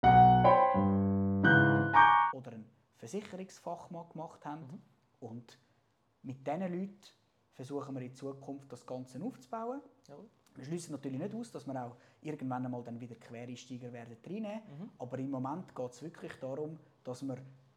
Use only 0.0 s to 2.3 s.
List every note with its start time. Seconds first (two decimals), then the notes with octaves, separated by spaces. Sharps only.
0.03 B1 F#5
0.44 C5 C#5 G5 B5 C6
0.74 G2
1.43 G#2 C#3 E3 F#6 G6
1.93 G#5 A#5 C#6 D6 G6